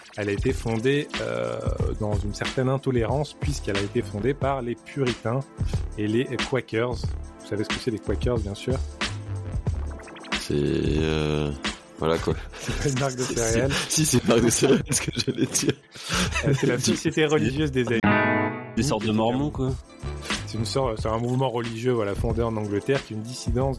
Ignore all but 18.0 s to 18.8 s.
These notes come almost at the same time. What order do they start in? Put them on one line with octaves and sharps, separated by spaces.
G#2 G#3 B2 A3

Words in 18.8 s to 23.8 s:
Des sortes de mormons quoi c'est une sorte, c'est un mouvement religieux, voilà, fondé en Angleterre, qui est une dissidence